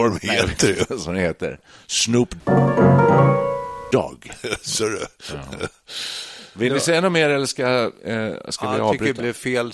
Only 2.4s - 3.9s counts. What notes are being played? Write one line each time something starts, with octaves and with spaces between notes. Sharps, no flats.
C#3 F#3 A#3 D5
D5
C#5
F#2 C#3 F3 A#3 B4
A#4
C#3 E3 G3 B4
C#5